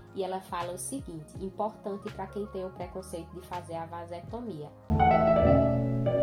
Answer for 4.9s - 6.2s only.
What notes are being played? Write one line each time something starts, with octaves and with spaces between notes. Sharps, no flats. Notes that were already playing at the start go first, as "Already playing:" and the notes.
Already playing: E2 D3 A3
F#5
E5
E5
D5
B2 A3 C#4 E5
D5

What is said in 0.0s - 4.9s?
e ela fala o seguinte: importante para quem tem o preconceito de fazer a vasectomia.